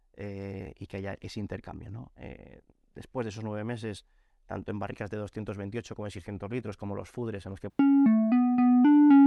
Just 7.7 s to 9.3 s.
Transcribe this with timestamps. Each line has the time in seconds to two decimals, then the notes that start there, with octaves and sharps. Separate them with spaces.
7.79 C#4
8.06 A3
8.32 B3
8.58 B3
8.85 D4
9.10 C#4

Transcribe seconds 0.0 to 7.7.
eh, y que haya ese intercambio. ¿no? Eh, después de esos nueve meses, tanto en barricas de 228 como de 600 litros, como los fudres en los que